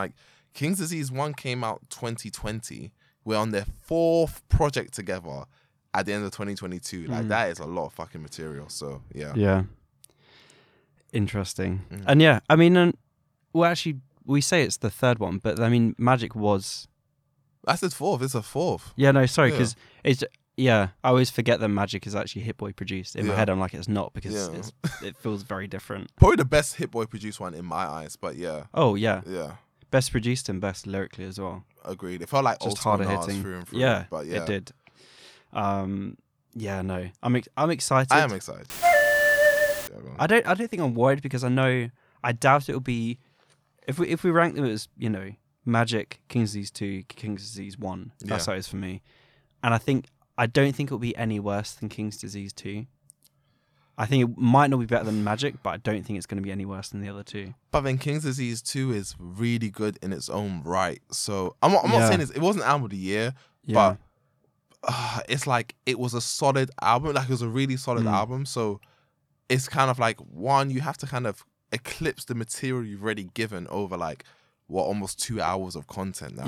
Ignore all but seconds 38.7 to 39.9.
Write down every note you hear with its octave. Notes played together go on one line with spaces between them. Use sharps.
F5
D5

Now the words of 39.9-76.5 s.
Yeah. I don't I don't think I'm worried because I know I doubt it'll be if we if we rank them as you know Magic, King's Disease two, King's Disease one. That's how it is for me, and I think I don't think it'll be any worse than King's Disease two. I think it might not be better than Magic, but I don't think it's going to be any worse than the other two. But then King's Disease 2 is really good in its own right. So I'm not, I'm Yeah. saying it's, it wasn't album of the year, Yeah, but uh, it's like it was a solid album. Like it was a really solid Mm. album. So it's kind of like one, you have to kind of eclipse the material you've already given over like what almost two hours of content now.